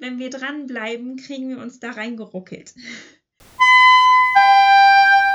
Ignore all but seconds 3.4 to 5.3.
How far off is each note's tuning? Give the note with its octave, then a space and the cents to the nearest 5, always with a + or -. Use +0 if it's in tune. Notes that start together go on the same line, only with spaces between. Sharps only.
B5 +40
G5 +10